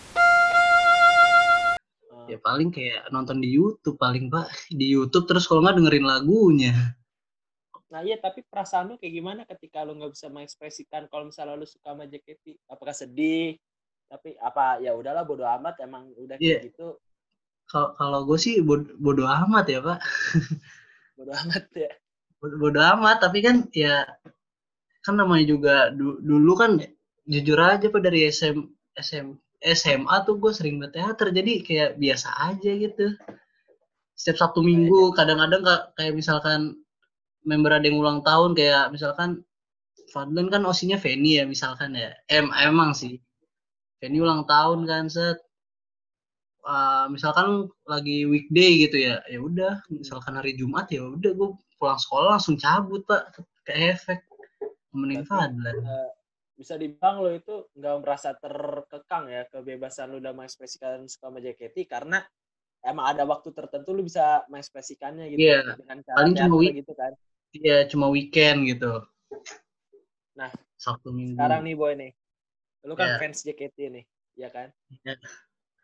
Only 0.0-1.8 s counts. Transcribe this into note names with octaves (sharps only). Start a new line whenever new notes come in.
F5
F5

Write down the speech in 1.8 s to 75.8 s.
Ah. ya paling kayak nonton di YouTube paling pak di YouTube terus kalau nggak dengerin lagunya Nah iya tapi perasaan lu kayak gimana ketika lu nggak bisa mengekspresikan kalau misalnya lu suka sama JKT? Apakah sedih? Tapi apa ya udahlah bodo amat emang udah Iya. kayak gitu kalau kalau gue sih bod- bodo amat ya pak bodo amat ya. Bod- bodo amat tapi kan ya kan namanya juga du- dulu kan jujur aja pak dari SM SMP SMA tuh gue sering berteater jadi kayak biasa aja gitu setiap Sabtu Minggu kadang-kadang ka- kayak misalkan member ada yang ulang tahun kayak misalkan Fadlan kan osinya Feni ya misalkan ya. Em emang sih. Feni ulang tahun kan set. Ah, misalkan lagi weekday gitu ya ya udah. Misalkan hari Jumat ya udah gue pulang sekolah langsung cabut pak. Ke efek. Berarti, Fadlan. eh, bisa dibilang lo itu nggak merasa terkekang ya kebebasan lu dalam mengekspresikan suka sama JKT karena emang ada waktu tertentu lu bisa mengekspresikannya gitu Iya, dengan cara paling cuma gitu kan. Iya cuma weekend gitu Nah, Sabtu Minggu Sekarang nih boy nih, lu kan Iya. fans JKT nih, ya kan? Iya.